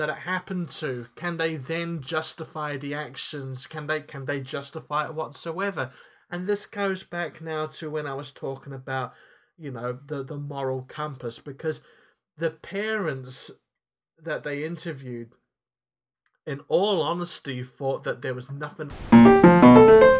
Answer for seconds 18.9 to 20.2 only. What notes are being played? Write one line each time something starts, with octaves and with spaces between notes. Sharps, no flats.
A#2
G4
F3
B2
A4
A3
C5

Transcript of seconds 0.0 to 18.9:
that it happened to? Can they then justify the actions? Can they can they justify it whatsoever? And this goes back now to when I was talking about, you know, the the moral compass because the parents that they interviewed in all honesty thought that there was nothing